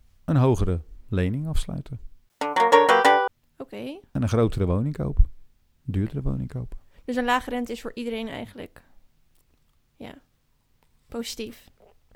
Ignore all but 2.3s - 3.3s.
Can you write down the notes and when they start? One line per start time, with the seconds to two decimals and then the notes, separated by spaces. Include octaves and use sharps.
2.41 D3
2.56 F#3 A#3
2.72 D3 A#4 C#5
2.89 F#3 A#3 G4 B4
3.05 D3 G4 B4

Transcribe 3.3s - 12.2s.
Oké. En een grotere woning kopen. Een duurdere woning kopen. Dus een lage rente is voor iedereen eigenlijk, ja, positief.